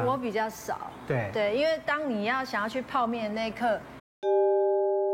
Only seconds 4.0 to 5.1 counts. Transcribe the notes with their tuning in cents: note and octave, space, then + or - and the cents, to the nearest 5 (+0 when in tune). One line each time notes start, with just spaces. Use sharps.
G4 +0 D5 +45 G#5 +0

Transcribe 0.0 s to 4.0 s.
我比较少。对对，因为当你要想要去泡面的那一刻，